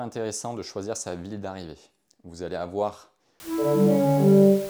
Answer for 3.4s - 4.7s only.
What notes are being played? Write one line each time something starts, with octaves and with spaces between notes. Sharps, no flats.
E4
D3
G3
C#4
D3
G3